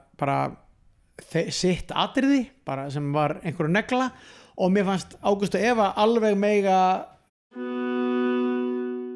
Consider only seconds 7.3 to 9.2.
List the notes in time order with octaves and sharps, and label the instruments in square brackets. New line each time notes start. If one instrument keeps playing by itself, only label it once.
[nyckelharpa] B3 F#4